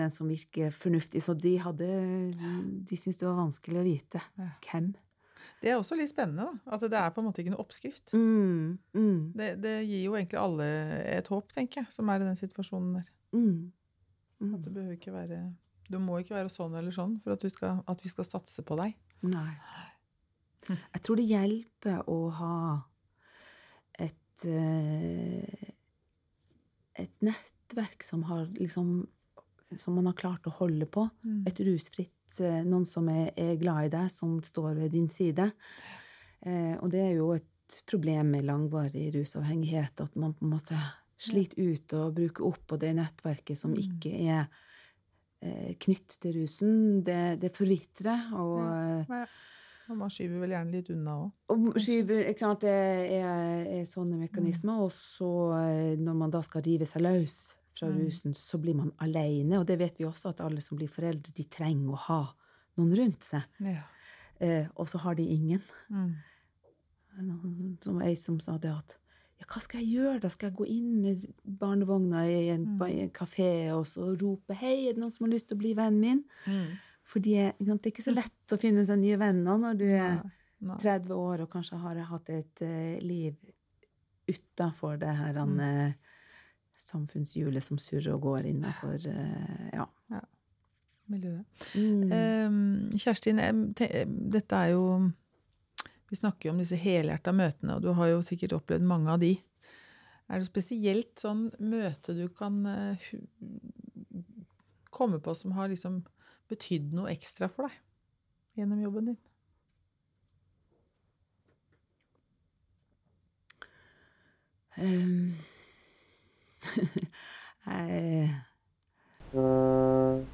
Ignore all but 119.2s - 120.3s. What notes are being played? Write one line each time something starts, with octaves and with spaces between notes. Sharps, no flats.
C3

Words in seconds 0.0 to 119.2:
den som virker fornuftig. Så de hadde De syntes det var vanskelig å vite hvem. Det er også litt spennende, da. At det er på en måte ikke noe oppskrift. Mm, mm, Det, det gir jo egentlig alle et håp, tenker jeg, som er i den situasjonen der. mm. At det behøver ikke være Du må ikke være sånn eller sånn for at, du skal, at vi skal satse på deg. Nei. Jeg tror det hjelper å ha et eh, et nettverk som har liksom som man har klart å holde på. Et rusfritt eh, Noen som er, er glad i deg, som står ved din side. Eh, og det er jo et problem med langvarig rusavhengighet, at man på en måte sliter ut og bruker opp på det nettverket som ikke er knytt til rusen. Det, det forvitrer, og ja, Og man skyver vel gjerne litt unna òg. og skyver, ikke sant, det er, er sånne mekanismer. Og så, eh, når man da skal rive seg løs fra rusen, så blir man alene. Og det vet vi også, at alle som blir foreldre, de trenger å ha noen rundt seg. Ja. Eh, og så har de ingen. Mm. Som ei som sa det at ja, hva skal jeg gjøre da? Skal jeg gå inn med barnevogna i en, Mm. en kafé og så rope 'hei, er det noen som har lyst til å bli vennen min'? Mm. Fordi det er ikke så lett å finne seg nye venner når du er Nei. 30 år og kanskje har hatt et eh, liv utafor det her Mm. eh, samfunnshjulet som surrer og går innafor eh, ja. Miljøet. Mm. Eh, Kjerstin, dette er jo Vi snakker jo om disse helhjerta møtene, og du har jo sikkert opplevd mange av de. Er det spesielt sånn møte du kan eh, komme på som har liksom betydd noe ekstra for deg gjennom jobben din? Um, jeg,